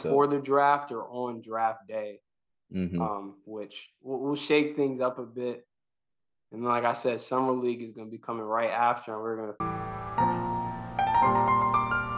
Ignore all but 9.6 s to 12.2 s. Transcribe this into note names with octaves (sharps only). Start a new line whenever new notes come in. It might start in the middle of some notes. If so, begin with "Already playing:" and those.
Already playing: A2 E3 G3 D6
A#2 F3 C4 A#5
G5
A5
A#5
A#2 G3 C4 C6
A#5
C6
C6
D6
F6